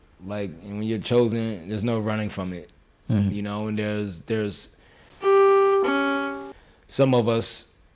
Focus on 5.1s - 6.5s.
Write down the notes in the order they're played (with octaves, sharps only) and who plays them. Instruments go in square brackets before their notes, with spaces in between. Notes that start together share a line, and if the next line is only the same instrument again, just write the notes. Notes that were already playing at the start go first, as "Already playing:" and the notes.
[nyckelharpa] G4
C#4